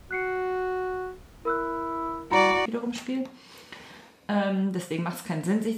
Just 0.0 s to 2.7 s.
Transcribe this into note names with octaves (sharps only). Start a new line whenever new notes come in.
F#4 F#6 C7 C#7
E4 A#4 E6 F#6
G3 E4 F#4 D5 A#5 B5